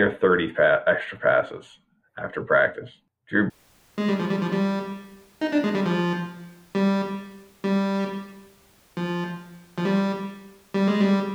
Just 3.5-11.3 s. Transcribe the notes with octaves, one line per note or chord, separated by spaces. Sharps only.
G#3
G3
F3
G3
F3
G3
D#4
D4
G#3
G3
F3
G3
G3
F3
F3
G3
G3
G#3
G3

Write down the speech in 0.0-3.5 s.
or thirty pa- extra passes after practice. Drew